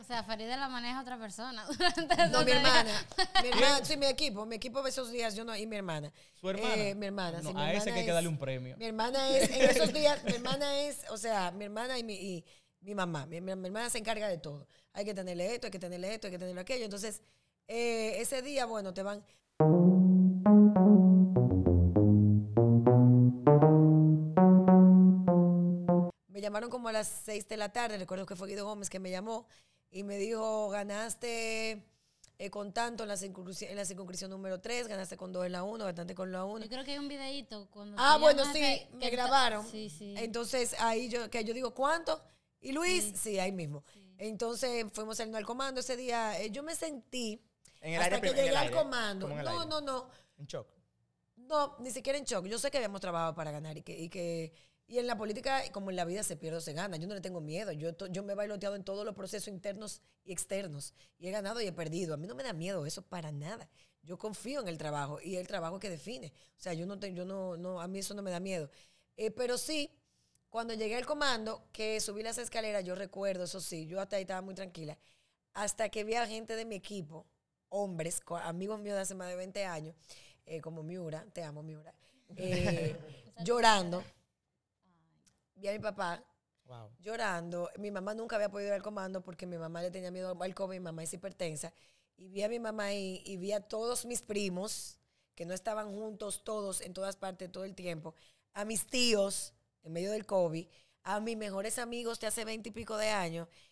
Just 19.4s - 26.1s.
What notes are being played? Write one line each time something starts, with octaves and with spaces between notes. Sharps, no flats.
D#3
F3
F#3
G#3
F#3
G#3
F#3
B2
F#2
F2
G#2
A#2
B2
D3
D#3
F#3
F#3
F3
F3